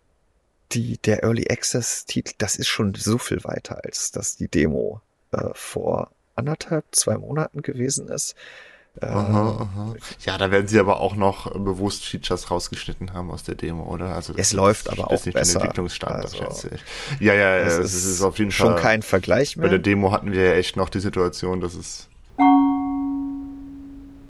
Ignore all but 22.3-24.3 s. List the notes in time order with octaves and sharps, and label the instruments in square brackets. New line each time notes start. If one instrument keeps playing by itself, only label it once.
[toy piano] C#4 F#5 A#5 C#6